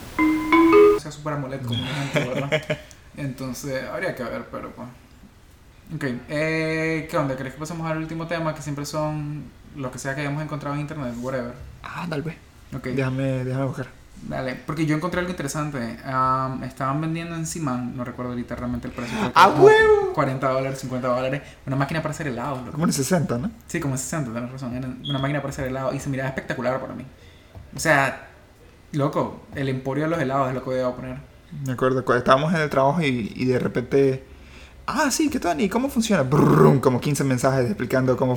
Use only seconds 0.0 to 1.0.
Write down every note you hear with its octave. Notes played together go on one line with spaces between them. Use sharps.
D#4
E4
G#4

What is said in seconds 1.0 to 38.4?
sea Super AMOLED como ejemplo, ¿verdad? Entonces, habría que ver, pero pues. Ok, eh, ¿qué onda? ¿Crees que pasemos al último tema que siempre son lo que sea que hayamos encontrado en internet, whatever? Ah, tal vez. Ok. Déjame, déjame buscar. Dale, porque yo encontré algo interesante. Am, estaban vendiendo en Siman, no recuerdo ahorita realmente el precio. que ¡A huevo! 40 dólares, 50 dólares. Una máquina para hacer helado. loco. Como en 60, ¿no? Sí, como en 60, tenés razón. Era una máquina para hacer helado y se miraba espectacular para mí. O sea, Loco, el emporio de los helados es lo que voy a poner. Me acuerdo, cuando estábamos en el trabajo y, y de repente... Ah, sí, ¿qué tal? ¿Y cómo funciona? Brrrum, como 15 mensajes explicando cómo